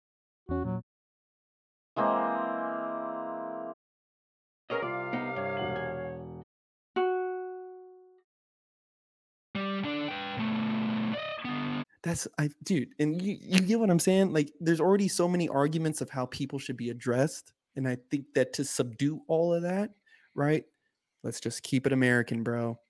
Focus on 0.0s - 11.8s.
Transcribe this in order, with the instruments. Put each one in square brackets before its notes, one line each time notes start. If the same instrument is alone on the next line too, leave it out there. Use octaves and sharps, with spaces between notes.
[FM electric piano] E2 C#4 [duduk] F#4
[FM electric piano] A#2 [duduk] F#3
[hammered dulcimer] E3 G#3 A#3 C4
[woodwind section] B3 C#4 A#4 [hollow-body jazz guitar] G#4 C#5 D#5
[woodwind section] C2 C3 F5 [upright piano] G3 [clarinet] F4 [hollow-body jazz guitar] D5
[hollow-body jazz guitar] B3 D#4
[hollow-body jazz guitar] G2 [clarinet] C#5
[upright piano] E1 F#5 F#7
[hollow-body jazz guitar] G#5
[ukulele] F#4
[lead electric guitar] G3
D3 D4
B4 G5
B2 A3
D5 D#5
D3 B3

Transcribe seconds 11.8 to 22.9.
That's I, dude, and you, you get what I'm saying. Like, there's already so many arguments of how people should be addressed, and I think that to subdue all of that, right? Let's just keep it American, bro.